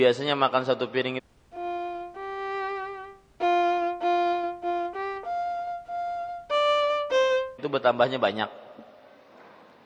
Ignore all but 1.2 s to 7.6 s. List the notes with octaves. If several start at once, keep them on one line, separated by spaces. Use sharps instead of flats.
F4
G4
F4
F4
F4
G4
F5
F5
D5
C5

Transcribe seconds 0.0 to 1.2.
biasanya makan satu piring